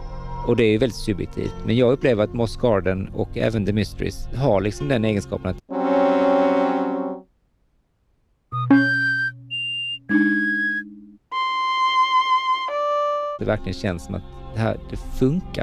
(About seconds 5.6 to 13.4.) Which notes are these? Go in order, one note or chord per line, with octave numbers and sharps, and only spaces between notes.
F#3 G3 C4 C#4
B2 D#6
C#4 G6
F7
G#3 D4 D#4 G#6
C6
D5